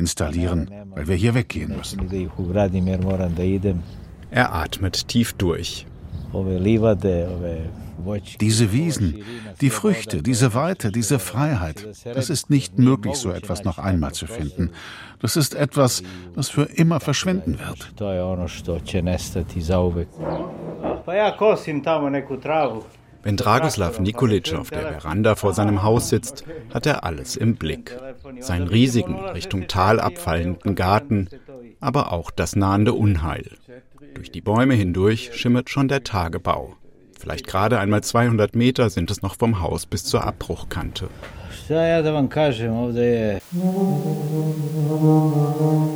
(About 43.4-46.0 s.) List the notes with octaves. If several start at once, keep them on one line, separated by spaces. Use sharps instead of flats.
F3
F#3
G3
D3
D#3
D3
D#3
D3
D#3
D3
D#3
D#3
D3
D#3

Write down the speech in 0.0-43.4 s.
installieren, weil wir hier weggehen müssen. Er atmet tief durch. Diese Wiesen, die Früchte, diese Weite, diese Freiheit, es ist nicht möglich, so etwas noch einmal zu finden. Das ist etwas, was für immer verschwinden wird. Wenn Dragoslav Nikolic auf der Veranda vor seinem Haus sitzt, hat er alles im Blick. Seinen riesigen, Richtung Tal abfallenden Garten, aber auch das nahende Unheil. Durch die Bäume hindurch schimmert schon der Tagebau. Vielleicht gerade einmal 200 Meter sind es noch vom Haus bis zur Abbruchkante.